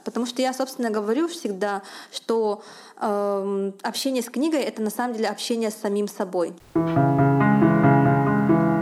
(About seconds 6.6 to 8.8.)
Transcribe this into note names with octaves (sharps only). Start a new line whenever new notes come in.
E3
C#3
C#3
G#3
E3
C#3
C#3
G#3
E3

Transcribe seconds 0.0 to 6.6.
Потому что я, собственно, говорю всегда, что э, общение с книгой— это на самом деле общение с самим собой.